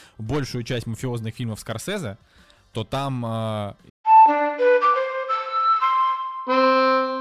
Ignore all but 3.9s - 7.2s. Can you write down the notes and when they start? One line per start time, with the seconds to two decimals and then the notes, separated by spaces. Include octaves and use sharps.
4.05 A5
4.27 D4
4.58 B4
4.81 D6
4.95 C5
5.28 E6
5.81 C6
6.49 C4 C6